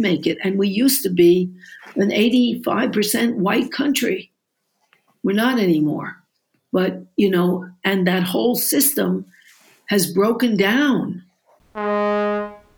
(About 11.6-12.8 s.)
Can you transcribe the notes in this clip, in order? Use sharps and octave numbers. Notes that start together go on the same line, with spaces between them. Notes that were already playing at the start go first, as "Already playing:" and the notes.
G#3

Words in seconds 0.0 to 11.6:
make it. And we used to be an 85% white country. We're not anymore. But, you know, and that whole system has broken down